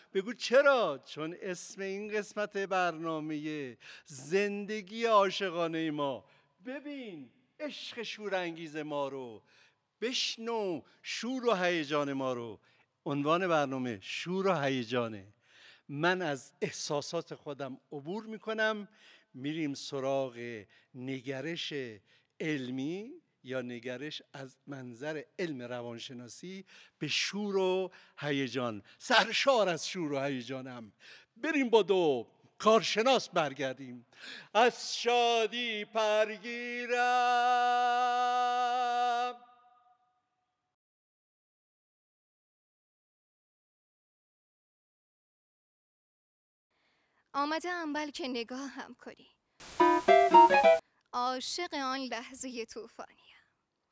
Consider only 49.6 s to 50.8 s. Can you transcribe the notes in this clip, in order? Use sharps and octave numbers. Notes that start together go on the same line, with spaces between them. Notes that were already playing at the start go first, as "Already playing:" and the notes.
D#4 F4 B5
G4 E5 F5
E4 F4 A#5
C#5 D#5 E5 G#5
B4 E5 G5